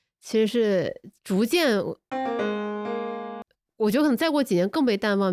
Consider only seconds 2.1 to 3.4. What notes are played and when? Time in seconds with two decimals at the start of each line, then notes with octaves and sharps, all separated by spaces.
2.12 C4
2.25 A#3
2.39 G#3
2.85 A#3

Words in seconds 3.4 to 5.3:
我觉得可能再过几年更被淡忘。